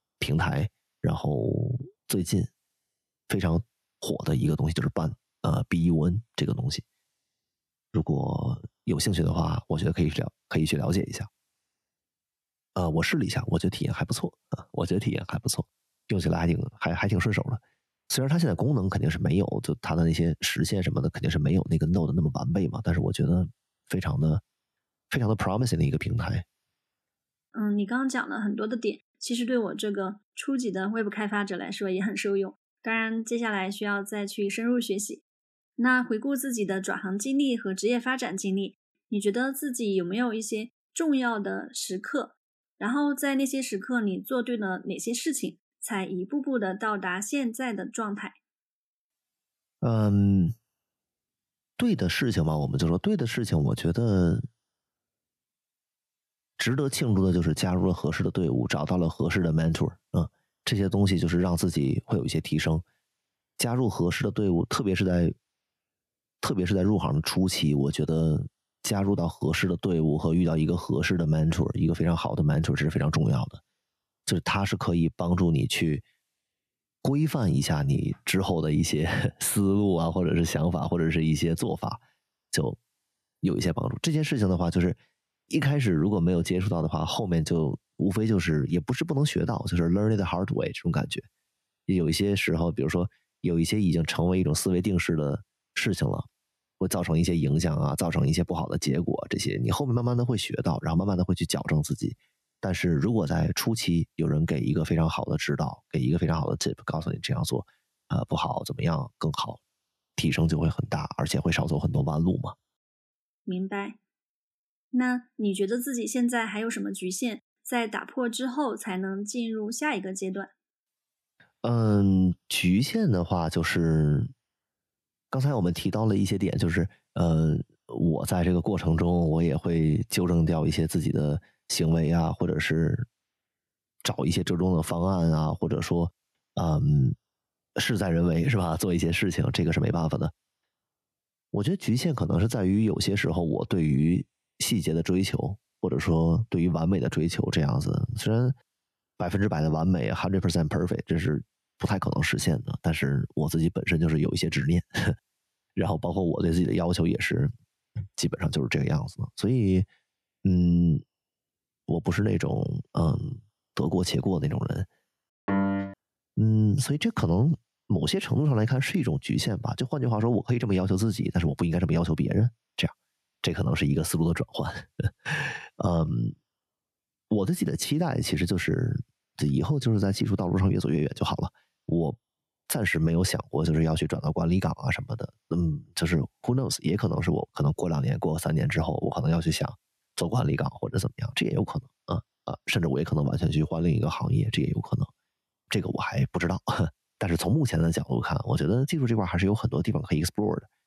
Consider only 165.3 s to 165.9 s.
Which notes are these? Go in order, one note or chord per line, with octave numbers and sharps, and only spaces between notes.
G2